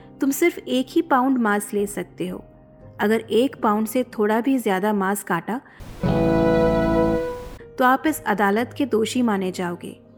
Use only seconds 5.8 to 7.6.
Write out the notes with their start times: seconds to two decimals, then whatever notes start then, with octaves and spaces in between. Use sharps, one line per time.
6.03 A1 C#3 F#3 E4 B4